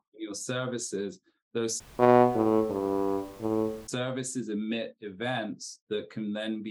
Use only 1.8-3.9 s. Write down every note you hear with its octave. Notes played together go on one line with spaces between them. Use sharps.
B2
A2
G2
A2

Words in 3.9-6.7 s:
services emit events that can then be